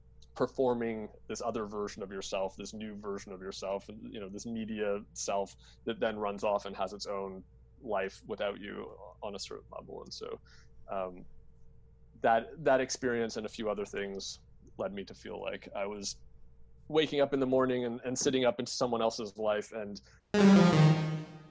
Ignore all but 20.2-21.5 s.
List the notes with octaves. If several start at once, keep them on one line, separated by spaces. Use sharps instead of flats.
G#3
G3
F3
D#3